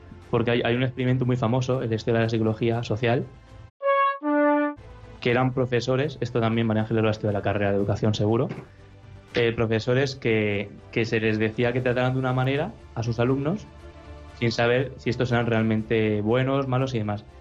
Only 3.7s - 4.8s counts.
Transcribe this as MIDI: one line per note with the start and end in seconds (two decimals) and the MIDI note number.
3.83 4.11 73
4.23 4.67 62